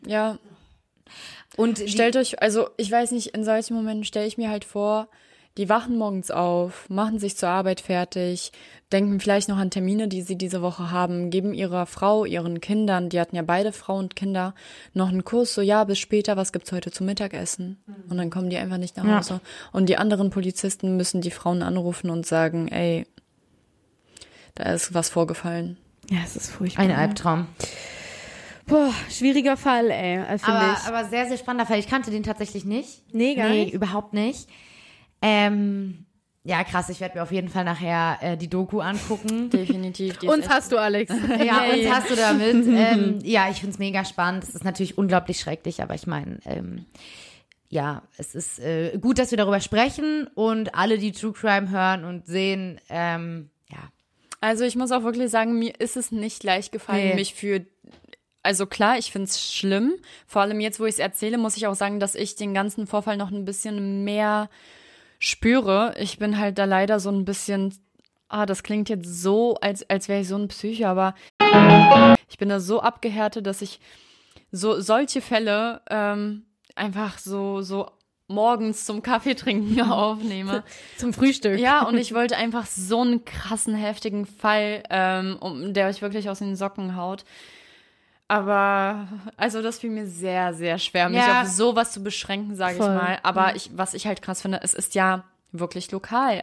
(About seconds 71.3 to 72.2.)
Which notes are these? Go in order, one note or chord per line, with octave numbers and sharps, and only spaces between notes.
G#4
E3 G#3
G#5
A#2 C#5